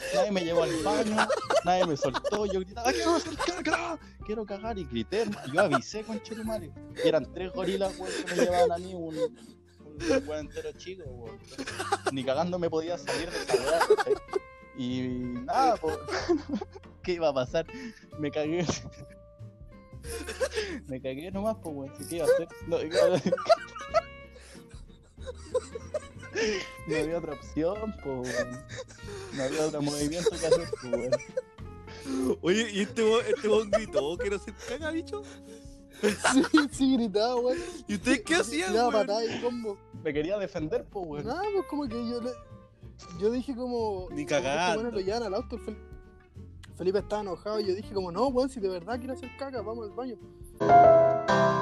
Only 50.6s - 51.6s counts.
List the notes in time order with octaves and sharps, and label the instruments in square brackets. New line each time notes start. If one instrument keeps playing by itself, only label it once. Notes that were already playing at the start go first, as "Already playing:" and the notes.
Already playing: [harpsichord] E2 C3 E3 A3
[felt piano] F5
E5
[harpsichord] C3 E3 G3 C4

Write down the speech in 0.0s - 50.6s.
Nadie me llevó al baño, nadie me soltó, yo gritaba, quiero hacer caca, quiero cagar, y grité, hermano. Yo avisé con Chetumare. Y eran tres gorilas, weón, que me llevaban a mí, un, un weón entero chico, weón. Ni cagando me podía salir de esa ¿cachai? Y nada, pues, ¿qué iba a pasar? Me cagué. Me cagué nomás, pues, weón. ¿Qué iba a hacer? No, iba- no había otra opción, pues, weón. No había otro movimiento que hacer, pues, weón. Oye, ¿y este weón, este weón gritó que no se caga, bicho? Sí, sí, gritaba, weón. ¿Y ustedes qué hacían, Tiraba weón? patada y combo. Me quería defender, pues, weón. Nada, pues como que yo le. Yo dije como. Ni como que cagando. Este weón lo llevan al auto. el Felipe estaba enojado y yo dije como, no, weón, si de verdad quiere hacer caca, vamos al baño.